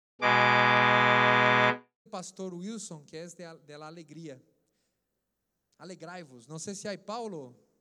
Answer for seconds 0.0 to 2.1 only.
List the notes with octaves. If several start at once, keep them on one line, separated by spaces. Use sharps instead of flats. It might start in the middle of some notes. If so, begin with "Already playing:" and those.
B2 G#3 D6